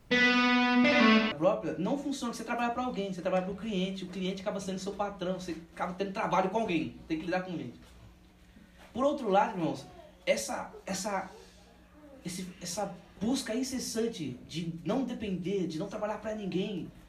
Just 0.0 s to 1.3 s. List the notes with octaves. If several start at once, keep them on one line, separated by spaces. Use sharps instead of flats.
B3
D4
B3
A3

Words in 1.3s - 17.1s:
própria, não funciona você trabalha para alguém, você trabalha para o cliente, o cliente acaba sendo seu patrão, você acaba tendo trabalho com alguém, tem que lidar com gente. Por outro lado, irmãos, essa, essa, esse, essa busca incessante de não depender, de não trabalhar para ninguém,